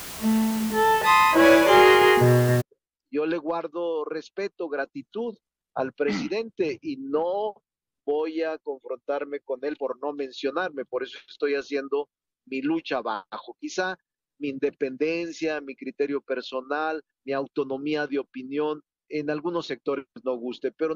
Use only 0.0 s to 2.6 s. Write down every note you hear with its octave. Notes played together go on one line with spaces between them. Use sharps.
A3
A4
A5 B5 C6 D#6
E4 B4 C#5 D5 G#5
F#4 G#4 A#4 C6
B2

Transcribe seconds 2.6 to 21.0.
yo le guardo respeto, gratitud al presidente y no voy a confrontarme con él por no mencionarme, por eso estoy haciendo mi lucha abajo. Quizá mi independencia, mi criterio personal, mi autonomía de opinión en algunos sectores no guste, pero